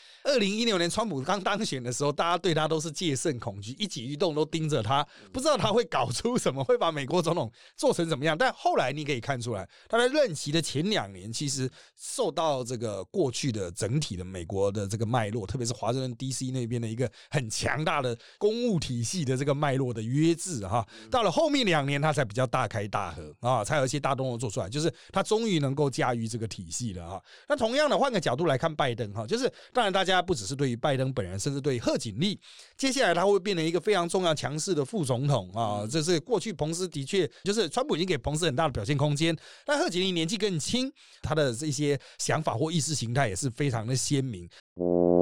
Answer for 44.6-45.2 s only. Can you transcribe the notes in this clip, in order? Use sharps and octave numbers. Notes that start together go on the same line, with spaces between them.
F2